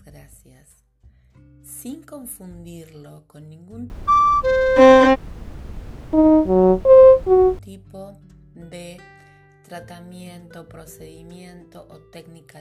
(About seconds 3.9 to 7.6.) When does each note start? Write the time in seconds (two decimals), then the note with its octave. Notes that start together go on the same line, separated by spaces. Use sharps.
4.07 D6
4.43 C5
4.77 C4
6.13 D#4
6.47 F#3
6.85 C5
7.27 F#4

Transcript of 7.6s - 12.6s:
tipo de tratamiento, procedimiento o técnica